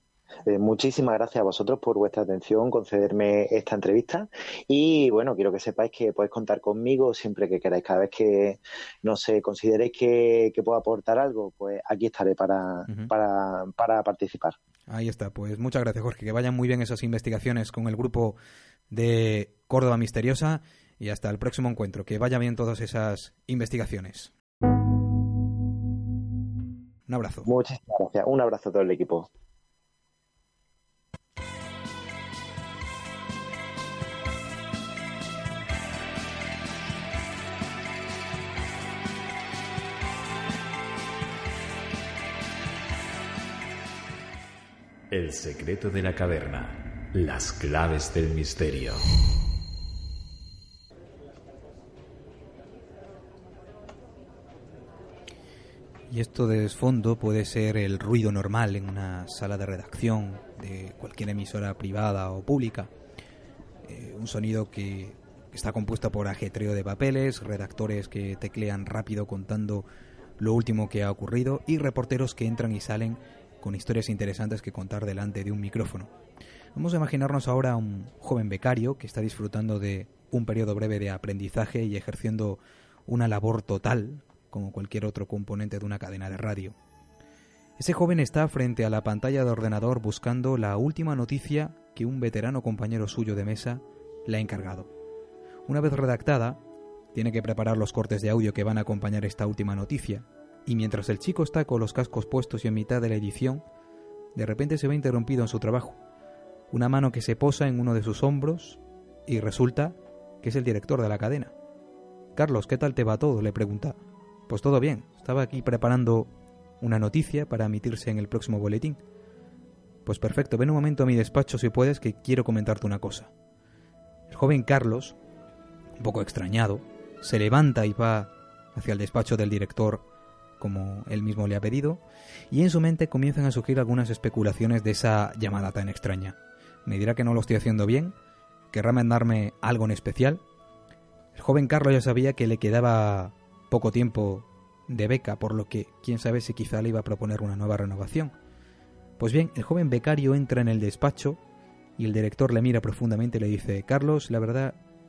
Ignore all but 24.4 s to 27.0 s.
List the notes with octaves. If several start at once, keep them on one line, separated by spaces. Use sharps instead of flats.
G#1 G#2 B3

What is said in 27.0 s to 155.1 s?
Un abrazo. Muchísimas gracias, un abrazo a todo el equipo. El secreto de la caverna. Las claves del misterio. Y esto de fondo puede ser el ruido normal en una sala de redacción de cualquier emisora privada o pública. Eh, un sonido que está compuesto por ajetreo de papeles, redactores que teclean rápido contando lo último que ha ocurrido y reporteros que entran y salen con historias interesantes que contar delante de un micrófono. Vamos a imaginarnos ahora a un joven becario que está disfrutando de un periodo breve de aprendizaje y ejerciendo una labor total, como cualquier otro componente de una cadena de radio. Ese joven está frente a la pantalla de ordenador buscando la última noticia que un veterano compañero suyo de mesa le ha encargado. Una vez redactada, tiene que preparar los cortes de audio que van a acompañar esta última noticia, Y mientras el chico está con los cascos puestos y en mitad de la edición, de repente se ve interrumpido en su trabajo. Una mano que se posa en uno de sus hombros y resulta que es el director de la cadena. Carlos, ¿qué tal te va todo? le pregunta. Pues todo bien, estaba aquí preparando una noticia para emitirse en el próximo boletín. Pues perfecto, ven un momento a mi despacho si puedes que quiero comentarte una cosa. El joven Carlos, un poco extrañado, se levanta y va hacia el despacho del director como él mismo le ha pedido, y en su mente comienzan a surgir algunas especulaciones de esa llamada tan extraña. Me dirá que no lo estoy haciendo bien, querrá mandarme algo en especial. El joven Carlos ya sabía que le quedaba poco tiempo de beca, por lo que quién sabe si quizá le iba a proponer una nueva renovación. Pues bien, el joven becario entra en el despacho y el director le mira profundamente y le dice, Carlos, la verdad